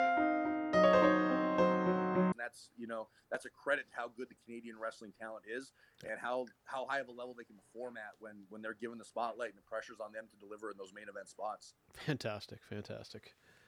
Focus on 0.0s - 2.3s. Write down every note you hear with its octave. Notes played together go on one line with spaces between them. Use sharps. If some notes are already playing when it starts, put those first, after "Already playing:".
Already playing: C4 F5
D#4
D#4
F#3 D#5
C#5
C5
D#4 C#5
C4
F#3 C5
F#3
F#3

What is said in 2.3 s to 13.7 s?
And that's you know that's a credit to how good the Canadian wrestling talent is and how how high of a level they can perform at when when they're given the spotlight and the pressure's on them to deliver in those main event spots. Fantastic, fantastic.